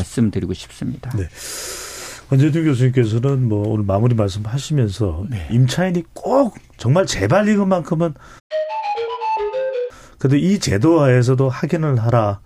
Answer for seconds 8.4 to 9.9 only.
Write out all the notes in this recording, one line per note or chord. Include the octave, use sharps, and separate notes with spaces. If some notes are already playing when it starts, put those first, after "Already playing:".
D#5
A5
G#5
A#4
B5
A5
G#4
C5
B4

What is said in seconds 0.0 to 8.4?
말씀드리고 싶습니다. 네. 권재준 교수님께서는 뭐 오늘 마무리 말씀하시면서 네. 임차인이 꼭 정말 제발 이것만큼은